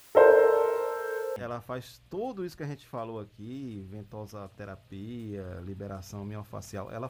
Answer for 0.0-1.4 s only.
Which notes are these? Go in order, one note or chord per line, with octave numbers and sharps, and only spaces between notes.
A4 A#4 C5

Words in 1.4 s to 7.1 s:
Ela, ela faz tudo isso que a gente falou aqui, ventosa terapia, liberação miofacial, ela